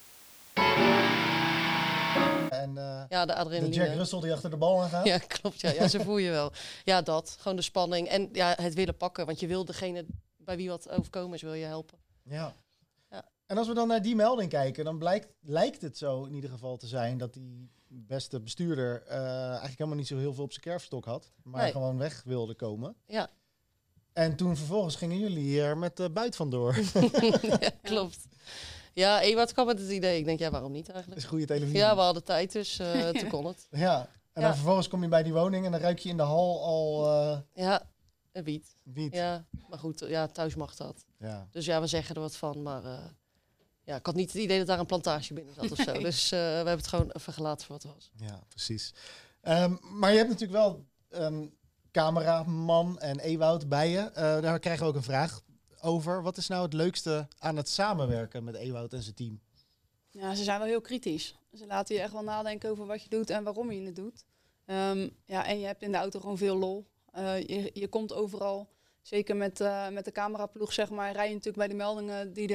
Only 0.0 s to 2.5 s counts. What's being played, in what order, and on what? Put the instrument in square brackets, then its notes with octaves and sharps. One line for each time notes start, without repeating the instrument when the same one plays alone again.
[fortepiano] F#2 A4 B5 [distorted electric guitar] G#4 C#5
[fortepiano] A#2 G3 D4 [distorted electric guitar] E3 A#3
[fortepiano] C#4 D#4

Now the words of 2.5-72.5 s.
en eh, ja, de de adrenaline. Jack Russell die achter de bal aangaat? Ja, klopt. Ja, ja, ze voel je wel. Ja, dat. Gewoon de spanning. En ja, het willen pakken. Want je wil degene bij wie wat overkomen is, wil je helpen. Ja. Ja. En als we dan naar die melding kijken, dan blijkt, lijkt het zo in ieder geval te zijn dat die beste bestuurder eh, eigenlijk helemaal niet zo heel veel op zijn kerfstok had, maar Nee. gewoon weg wilde komen. Ja, En toen vervolgens gingen jullie hier met de buit vandoor. ja klopt. Ja, Ewout kwam met het idee. Ik denk, ja, waarom niet Dat eigenlijk? is goede televisie. Ja, we hadden tijd, dus eh, toen kon het. Ja. En dan Ja. vervolgens kom je bij die woning en dan ruik je in de hal al eh Ja, een wiet. wiet. Ja. Ja, maar goed, ja, thuis mag dat. Dus ja, we zeggen er wat van, maar ja, ik had niet het idee dat daar een plantage binnen zat of zo. Nee. Dus eh, we hebben het gewoon even gelaten voor wat het was. Ja, precies. Ehm, maar je hebt natuurlijk wel een cameraman en Ewout bij je. Eh, daar krijgen we ook een vraag over. Wat is nou het leukste aan het samenwerken met Ewout en zijn team? Ja, ze zijn wel heel kritisch. Ze laten je echt wel nadenken over wat je doet en waarom je het doet. Ehm, ja, en je hebt in de auto gewoon veel lol. Eh, je, je komt overal. Zeker met, eh, met de cameraploeg, zeg maar, rij je natuurlijk bij de meldingen die